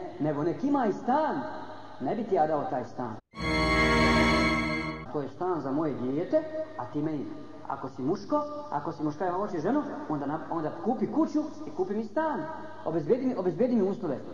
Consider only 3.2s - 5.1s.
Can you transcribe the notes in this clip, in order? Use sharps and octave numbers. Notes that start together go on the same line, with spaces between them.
A#1 D#2 D#3 E4 C#6 C7